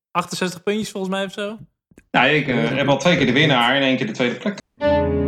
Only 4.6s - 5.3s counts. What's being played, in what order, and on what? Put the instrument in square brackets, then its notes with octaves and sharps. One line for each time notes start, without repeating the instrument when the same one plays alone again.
[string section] E2 C#3 G#3 D4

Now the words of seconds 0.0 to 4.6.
68 puntjes volgens mij of zo. Nou, ik uh, heb al twee keer de winnaar en één keer de tweede plek